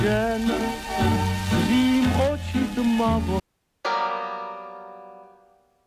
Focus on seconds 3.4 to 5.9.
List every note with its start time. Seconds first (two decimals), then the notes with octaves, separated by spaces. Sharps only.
3.85 F#3 G3 A#3 B3 A#4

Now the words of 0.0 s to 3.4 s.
žen svým oči tmavo